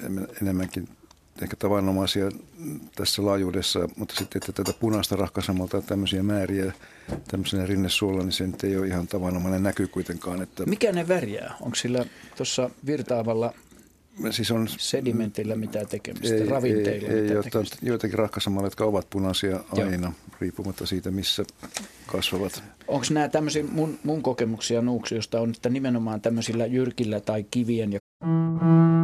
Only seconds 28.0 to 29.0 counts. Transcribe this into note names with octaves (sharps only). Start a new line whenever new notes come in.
E3
E3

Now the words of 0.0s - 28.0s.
enemmänkin ehkä tavanomaisia tässä laajuudessa, mutta sitten, että tätä punaista rahkasamalta tämmöisiä määriä tämmöisenä rinnesuolla, niin se ei ole ihan tavanomainen näky kuitenkaan. Että Mikä ne värjää? Onko sillä tuossa virtaavalla siis on, sedimentillä mitään tekemistä, ei, ravinteilla ei, ei, jotta, joitakin rahkasamalla, jotka ovat punaisia aina, Joo. riippumatta siitä, missä kasvavat. Onko nämä tämmöisiä mun, mun kokemuksia nuuksiosta on, että nimenomaan tämmöisillä jyrkillä tai kivien ja